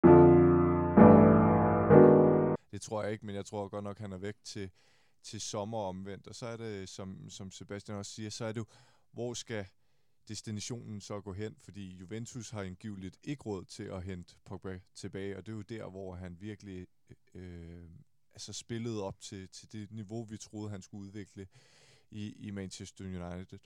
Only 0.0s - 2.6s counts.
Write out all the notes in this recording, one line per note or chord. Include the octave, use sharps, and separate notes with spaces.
F2 D3 F3
A1 G2 E3 A3 D4
D#3 G#3 B3 D4 F#4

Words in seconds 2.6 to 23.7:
Det tror jeg ikke, men jeg tror godt nok, han er væk til, til sommer omvendt. Og så er det, som, som Sebastian også siger, så er det jo, hvor skal destinationen så gå hen? Fordi Juventus har angiveligt ikke råd til at hente Pogba tilbage, og det er jo der, hvor han virkelig øh, altså spillede op til, til det niveau, vi troede, han skulle udvikle i, i Manchester United.